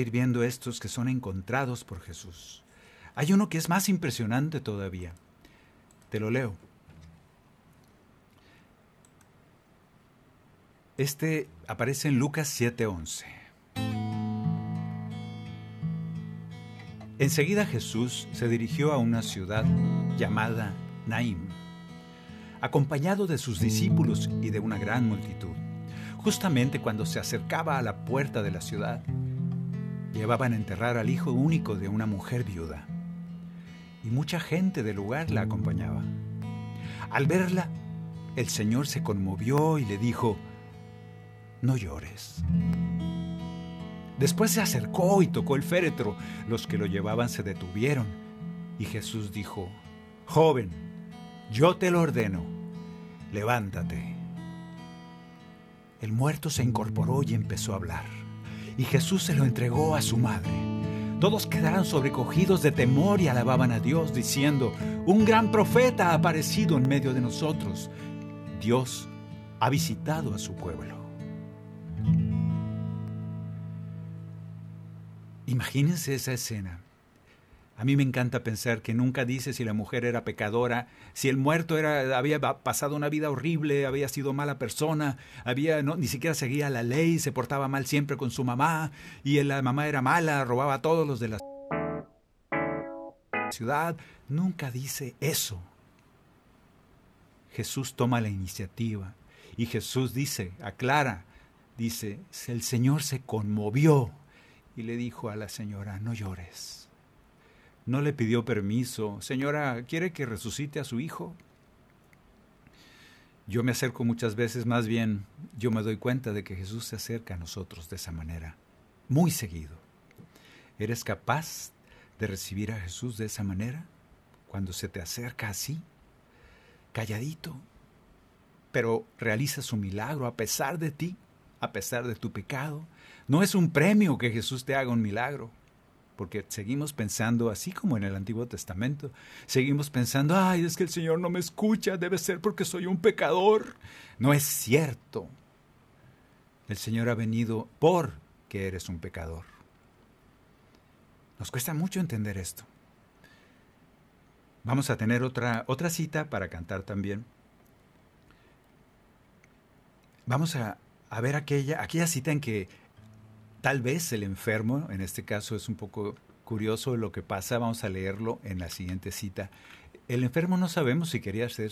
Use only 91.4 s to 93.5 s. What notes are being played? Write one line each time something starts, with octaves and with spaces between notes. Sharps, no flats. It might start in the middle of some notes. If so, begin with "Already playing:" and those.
Already playing: C#4
E2 D3 A3
E2 D3 A3 C#4 E4
A2 G#3 B3 G#4 B4